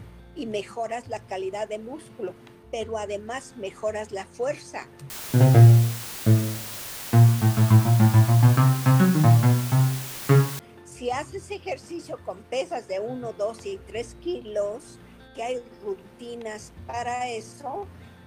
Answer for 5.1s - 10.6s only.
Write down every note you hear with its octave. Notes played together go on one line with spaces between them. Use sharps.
B2
C3
A#2
A2
A#2
A2
A2
A2
A#2
A2
A2
A#2
B2
C3
C3
F#3
D#3
A#2
B2
C3
C#3